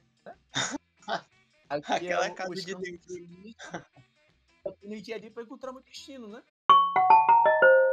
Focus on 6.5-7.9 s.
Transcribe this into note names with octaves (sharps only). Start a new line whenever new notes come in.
C#6
F#5
A5
A#5
D#5
C5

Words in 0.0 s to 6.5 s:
Né? Aquela é casa de eu tenho ali pra encontrar meu destino, né?